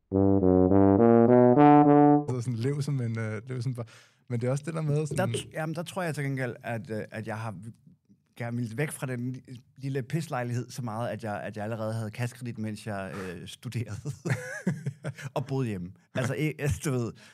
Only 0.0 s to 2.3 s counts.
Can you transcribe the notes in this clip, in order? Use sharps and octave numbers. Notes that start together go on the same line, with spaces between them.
G2
F#2
G2
A#2
B2
D3
D3